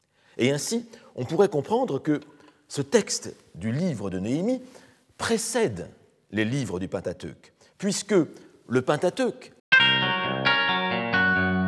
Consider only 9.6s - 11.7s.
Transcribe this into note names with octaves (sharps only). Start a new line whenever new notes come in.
C5
C2 A#4
F#3
C2
C#4 A#4
F#3
A#2
F#2 F#4
F#2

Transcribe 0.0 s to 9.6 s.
Et ainsi, on pourrait comprendre que ce texte du livre de Néhémie précède les livres du Pentateuque, puisque le Pentateuque,